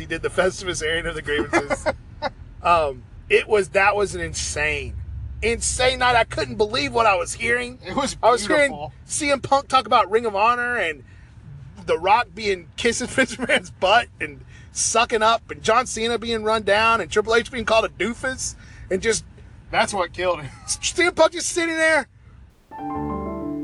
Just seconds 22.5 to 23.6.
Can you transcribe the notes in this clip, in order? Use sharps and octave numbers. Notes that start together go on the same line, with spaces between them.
A5
D3 G5
C6
D2 A5
G3 C6
E4
D3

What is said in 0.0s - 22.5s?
He did the Festivus airing of the grievances. um, it was that was an insane, insane night. I couldn't believe what I was hearing. It was I was hearing. CM Punk talk about Ring of Honor and The Rock being kissing Vince McMahon's butt and sucking up, and John Cena being run down, and Triple H being called a doofus, and just That's what killed him. CM Punk just sitting there